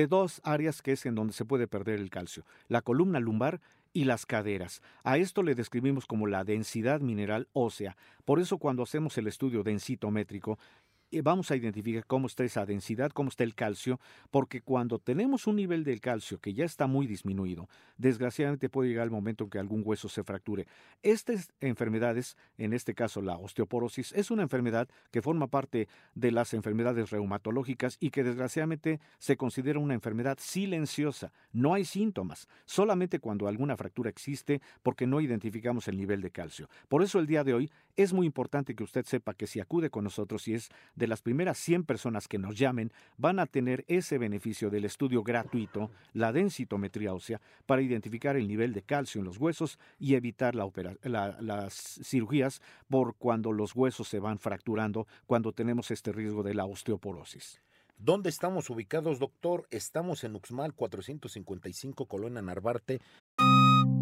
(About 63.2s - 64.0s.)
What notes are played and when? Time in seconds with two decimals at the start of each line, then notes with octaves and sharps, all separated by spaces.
63.39 C3 G3 C4 D#6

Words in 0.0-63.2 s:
dos áreas que es en donde se puede perder el calcio, la columna lumbar y las caderas. A esto le describimos como la densidad mineral ósea. Por eso cuando hacemos el estudio densitométrico, vamos a identificar cómo está esa densidad, cómo está el calcio, porque cuando tenemos un nivel del calcio que ya está muy disminuido, desgraciadamente puede llegar el momento en que algún hueso se fracture. Estas enfermedades, en este caso la osteoporosis, es una enfermedad que forma parte de las enfermedades reumatológicas y que desgraciadamente se considera una enfermedad silenciosa. No hay síntomas, solamente cuando alguna fractura existe porque no identificamos el nivel de calcio. Por eso el día de hoy es muy importante que usted sepa que si acude con nosotros y es las primeras 100 personas que nos llamen, van a tener ese beneficio del estudio gratuito, la densitometría ósea, para identificar el nivel de calcio en los huesos y evitar las cirugías por cuando los huesos se van fracturando, cuando tenemos este riesgo de la osteoporosis. ¿Dónde estamos ubicados, doctor? Estamos en Uxmal 455, Colonia Narvarte,